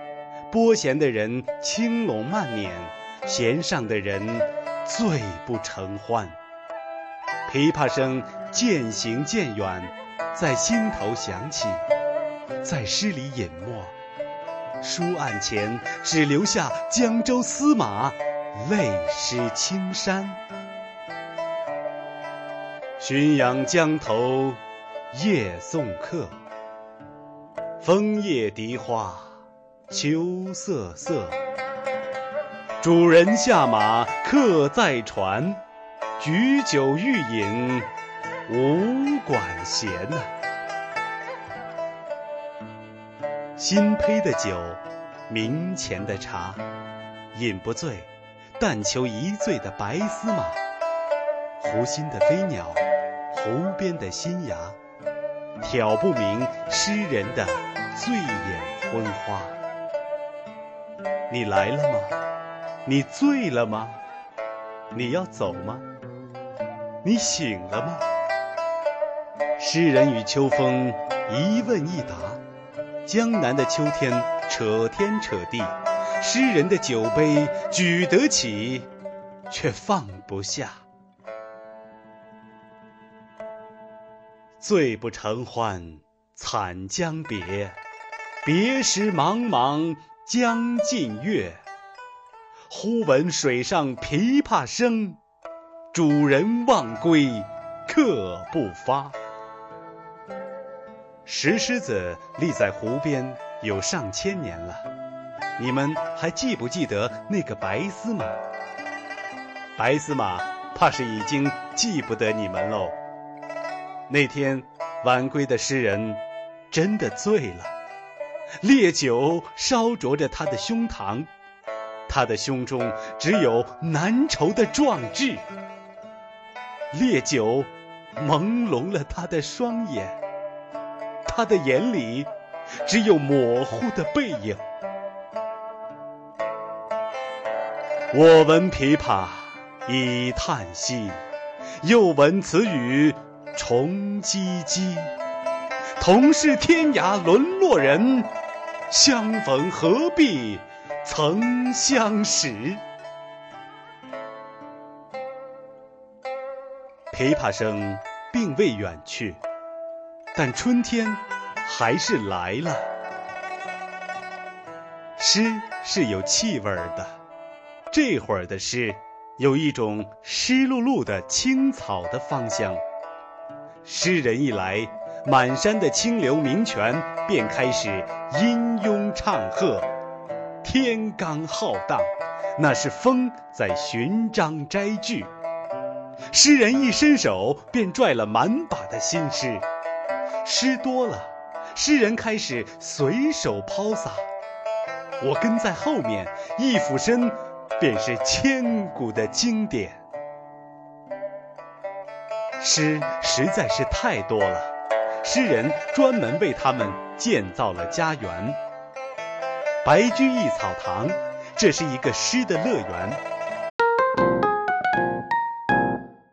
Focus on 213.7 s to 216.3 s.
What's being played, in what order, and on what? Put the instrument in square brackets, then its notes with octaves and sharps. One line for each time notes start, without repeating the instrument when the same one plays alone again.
[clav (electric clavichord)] A#4
C5
C2 A#2 F3 C5
G#4
F#5
F#5
C2 A#2 F3 G#5
A#5
C2 A#2 F3 G#5